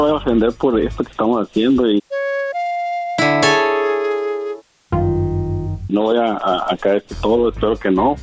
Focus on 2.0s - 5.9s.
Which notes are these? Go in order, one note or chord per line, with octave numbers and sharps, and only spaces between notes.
C#5
F5
D3 E4
G#4 A4 C#5 G#5
G1 F#2 D#3 F4